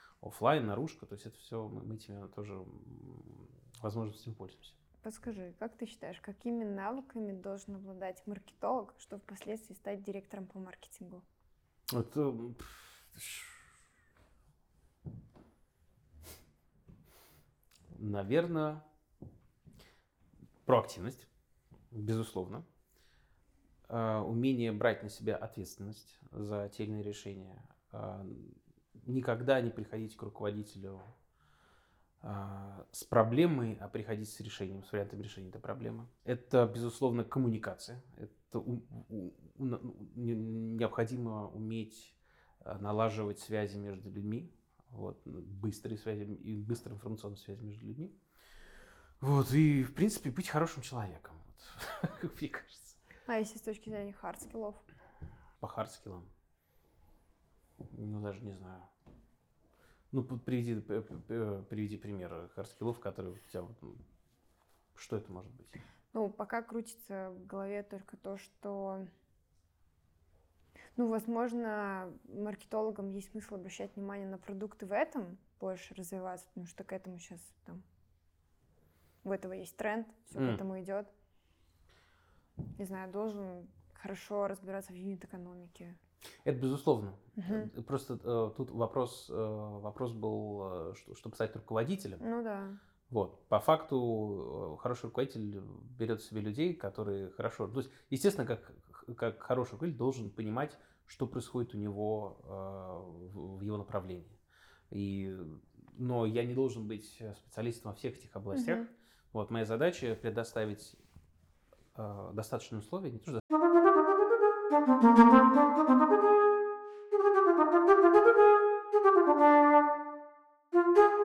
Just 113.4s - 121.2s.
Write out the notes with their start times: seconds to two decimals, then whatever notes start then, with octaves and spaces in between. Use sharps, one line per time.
113.50 D#4
113.61 F4
113.72 F4
113.83 G4
113.95 D#4
114.07 G4
114.18 G#4
114.29 A#4
114.40 G#4
114.70 D4
114.86 C4
115.01 A#3
115.16 A#3
115.31 C4
115.54 D4
115.76 D#4
115.87 C4
115.98 D#4
116.10 G#4
116.21 G#4
117.12 G#4
117.19 G4
117.23 G#4
117.34 G4
117.45 F4
117.57 D#4
117.72 F4
117.87 G4
118.02 F4
118.13 G#4
118.24 A#4
118.36 G#4
118.92 G#4
119.03 G4
119.15 F4
119.26 D4
119.37 D4
120.73 F4
120.96 G#4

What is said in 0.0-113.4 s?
оффлайн, наружка. То есть это все, мы, мы этими тоже возможностями пользуемся. Подскажи, как ты считаешь, какими навыками должен обладать маркетолог, чтобы впоследствии стать директором по маркетингу? Это, Наверное, проактивность, безусловно. Э, Умение брать на себя ответственность за те или иные решения. Э, Никогда не приходить к руководителю э, с проблемой, а приходить с решением, с вариантом решения этой проблемы. Это, безусловно, коммуникация. Это у- у- у- необходимо уметь налаживать связи между людьми, вот, ну, быстрые связи и быстрые информационные связи между людьми. Вот, и, в принципе, быть хорошим человеком, вот, как мне кажется, А если с точки зрения хардскиллов? по хардскиллам. Ну, даже не знаю. Ну, приведи, приведи пример хардскиллов, которые у тебя... вот, м, Что это может быть? Ну, пока крутится в голове только то, что... Ну, возможно, маркетологам есть смысл обращать внимание на продукты в этом, больше развиваться, потому что к этому сейчас там... У этого есть тренд, все М. к этому идет. Не знаю, должен хорошо разбираться в юнит-экономике? Это безусловно. Мгм. Просто э, тут вопрос, э, вопрос был, э, что, чтобы стать руководителем. Ну да. Вот. По факту э, хороший руководитель берет себе людей, которые хорошо... То есть, естественно, как, как хороший руководитель должен понимать, что происходит у него э, в, его направлении. И, но я не должен быть специалистом во всех этих областях. Мгм. Вот, моя задача предоставить э, достаточные условия, не то